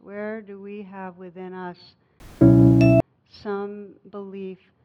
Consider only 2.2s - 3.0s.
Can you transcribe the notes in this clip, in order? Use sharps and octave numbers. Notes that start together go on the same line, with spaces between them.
C#2 B2 F#3 C#4 E4
E5